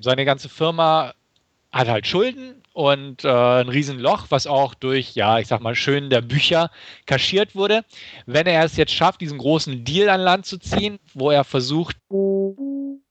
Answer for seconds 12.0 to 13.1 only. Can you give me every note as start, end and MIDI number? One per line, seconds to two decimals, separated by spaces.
12.12 12.47 55
12.59 12.92 61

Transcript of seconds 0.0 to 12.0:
Seine ganze Firma hat halt Schulden und äh, ein Riesenloch, was auch durch, ja, ich sag mal, schön der Bücher kaschiert wurde. Wenn er es jetzt schafft, diesen großen Deal an Land zu ziehen, wo er versucht,